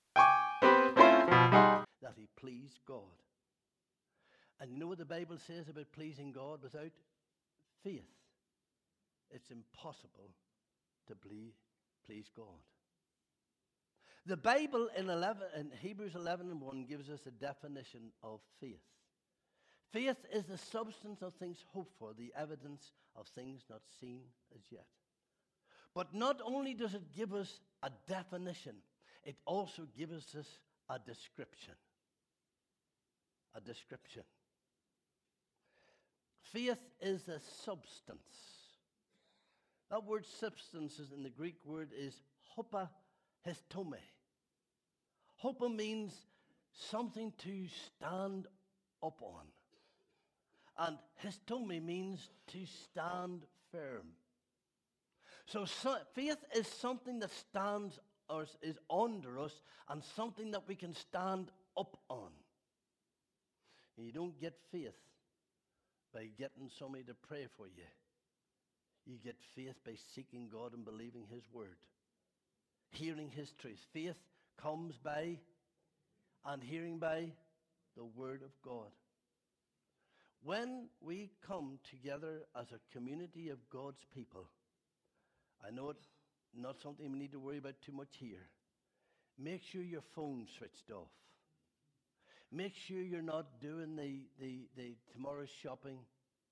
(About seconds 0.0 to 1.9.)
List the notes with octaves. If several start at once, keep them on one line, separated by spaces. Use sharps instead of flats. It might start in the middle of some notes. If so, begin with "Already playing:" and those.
G5 G#5 C#6 D6
B3 C4 G4 B4
A3 C4 C#4 E4 F4 C5
B2 F3
G3 D#4 G#4 F#5 C6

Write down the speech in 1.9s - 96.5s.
that he pleased God. And you know what the Bible says about pleasing God without faith? It's impossible to please God. The Bible in, 11, in Hebrews 11 and 1 gives us a definition of faith. Faith is the substance of things hoped for, the evidence of things not seen as yet. But not only does it give us a definition, it also gives us a description. A description. Faith is a substance. That word substance is in the Greek word is hopa histome. Hopa means something to stand up on. And histome means to stand firm. So, so, faith is something that stands or is under us and something that we can stand up on. You don't get faith by getting somebody to pray for you. You get faith by seeking God and believing His word, hearing His truth. Faith comes by and hearing by the word of God. When we come together as a community of God's people, I know it's not something we need to worry about too much here. Make sure your phone's switched off. Make sure you're not doing the, the, the tomorrow's shopping